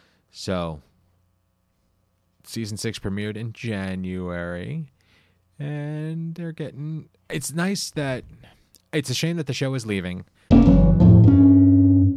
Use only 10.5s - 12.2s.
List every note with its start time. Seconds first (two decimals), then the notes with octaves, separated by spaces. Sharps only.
10.51 F1 A#3 C#4
10.66 G1 E3 F#3
11.00 F2 A2 F3
11.24 G2 C#4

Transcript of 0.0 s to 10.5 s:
so season six premiered in January, and they're getting. It's nice that it's a shame that the show is leaving,